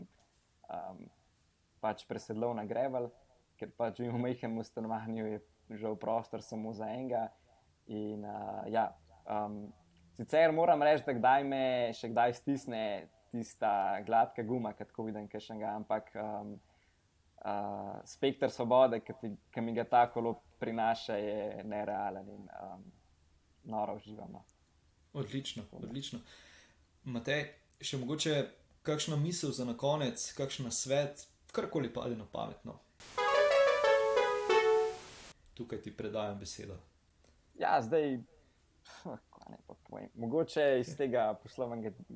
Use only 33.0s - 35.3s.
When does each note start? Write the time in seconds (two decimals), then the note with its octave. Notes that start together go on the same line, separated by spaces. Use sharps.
33.18 G#4 B4
33.28 C#5
33.33 B4 D5
33.50 C#5 E5
33.67 B4 D5
33.84 A4 C#5
34.16 G#4 B4
34.49 F#4 A4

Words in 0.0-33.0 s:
um, pač presedlal na Grevel, ker pač v majhnem stanovanju je žal prostor samo za enega. In, uh, ja, um, sicer moram reči, da kdaj me še kdaj stisne tista gladka guma, kot vidim, kaj še ga, ampak um, uh, spektr svobode, ki mi ga ta kolo prinaša, je nerealen in um, noro uživamo. Odlično, odlično. Matej, še mogoče kakšna misel za konec, kakšen svet, karkoli pade na pametno,